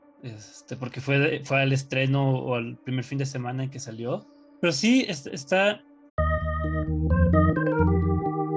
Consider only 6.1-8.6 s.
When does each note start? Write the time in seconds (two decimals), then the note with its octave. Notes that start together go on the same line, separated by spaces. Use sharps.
6.18 D#2 D#5
6.41 D#2
6.64 D#3
6.87 D#2
7.10 F2 C5
7.33 D#3 D#5
7.56 D#3 C5
7.67 C5
7.72 A#4
7.79 F2
7.87 G4
8.02 D#3
8.26 D#3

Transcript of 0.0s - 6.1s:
este, porque fue, fue al estreno o al primer fin de semana en que salió. Pero sí, está,